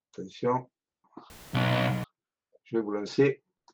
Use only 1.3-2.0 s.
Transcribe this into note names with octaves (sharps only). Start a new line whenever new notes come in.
B1